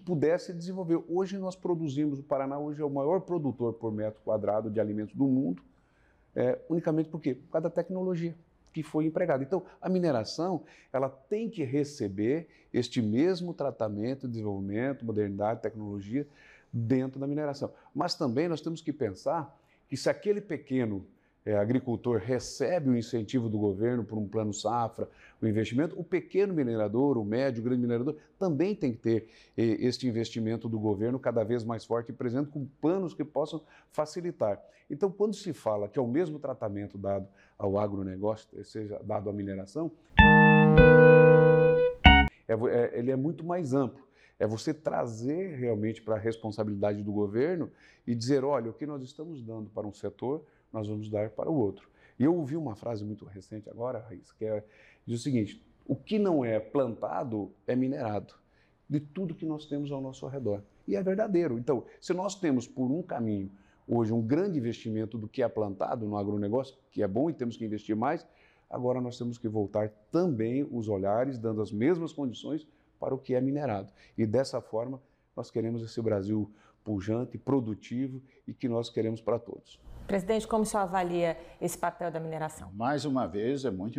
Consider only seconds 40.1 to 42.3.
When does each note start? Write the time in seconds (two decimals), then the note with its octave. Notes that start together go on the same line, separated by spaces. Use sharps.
40.19 D#3 G#3 A5
40.78 B3 E4 B4
42.06 C#2 F#5 A#5